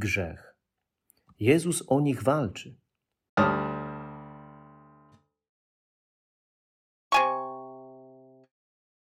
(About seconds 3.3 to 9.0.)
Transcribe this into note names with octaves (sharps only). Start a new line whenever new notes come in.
D2 G3 C#5 A5 D#6 F6
C3 G#5 C#6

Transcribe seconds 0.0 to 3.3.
grzech. Jezus o nich walczy.